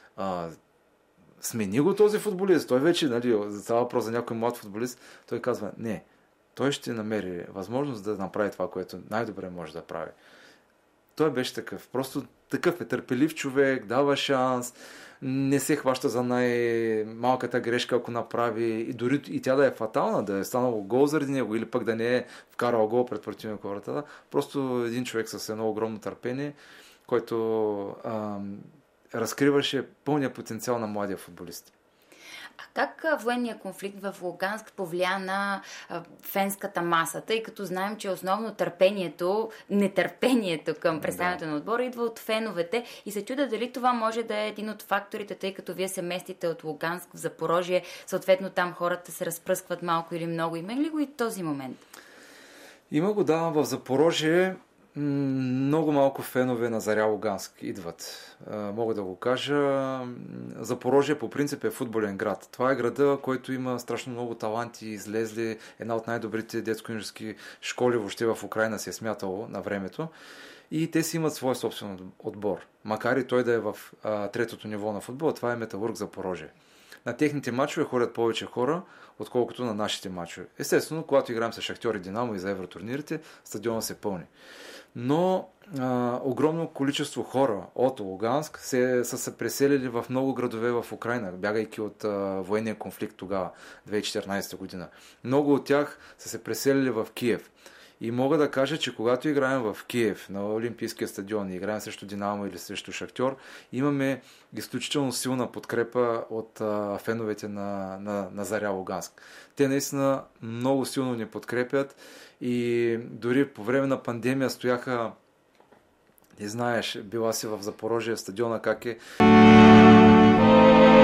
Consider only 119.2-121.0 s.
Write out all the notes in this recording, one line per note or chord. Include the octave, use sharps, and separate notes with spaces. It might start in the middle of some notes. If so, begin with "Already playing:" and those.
Already playing: A2 F#3 A3 D4 F#4
E3 A3 C4 D#4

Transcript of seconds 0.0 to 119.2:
а, смени го този футболист. Той вече, нали, за това въпрос за някой млад футболист, той казва, не, той ще намери възможност да направи това, което най-добре може да прави. Той беше такъв. Просто такъв е търпелив човек, дава шанс, не се хваща за най-малката грешка, ако направи, и дори и тя да е фатална, да е станало гол заради него, или пък да не е вкарал гол пред противника вратата. Просто един човек с едно огромно търпение, който ам, разкриваше пълния потенциал на младия футболист. А как военният конфликт в Луганск повлия на фенската маса, тъй като знаем, че основно търпението, нетърпението към представянето да. на отбора идва от феновете и се чуда дали това може да е един от факторите, тъй като вие се местите от Луганск в Запорожие, съответно там хората се разпръскват малко или много. Има ли го и този момент? Има го, да, в Запорожие много малко фенове на Заря Луганск идват. Мога да го кажа. Запорожие по принцип е футболен град. Това е града, който има страшно много таланти, излезли. Една от най-добрите детско-юношески школи въобще в Украина се е смятало на времето. И те си имат свой собствен отбор. Макар и той да е в а, третото ниво на футбола, това е Металург Запорожие на техните мачове ходят повече хора, отколкото на нашите мачове. Естествено, когато играем с Шахтьор и Динамо и за евротурнирите, стадиона се пълни. Но а, огромно количество хора от Луганск се, са се преселили в много градове в Украина, бягайки от а, военния конфликт тогава, 2014 година. Много от тях са се преселили в Киев. И мога да кажа, че когато играем в Киев на Олимпийския стадион и играем срещу Динамо или срещу Шахтьор, имаме изключително силна подкрепа от а, феновете на, на, на Заря Луганск. Те наистина много силно ни подкрепят и дори по време на пандемия стояха не знаеш, била си в Запорожие стадиона, как е,